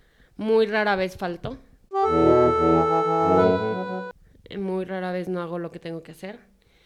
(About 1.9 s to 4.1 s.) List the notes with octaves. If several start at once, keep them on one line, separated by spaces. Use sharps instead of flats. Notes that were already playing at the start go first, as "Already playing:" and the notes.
G4
E2 A4
B2
E2
E2
E3
E3
E3
F#2
A2 B4
A2
F#3
F#3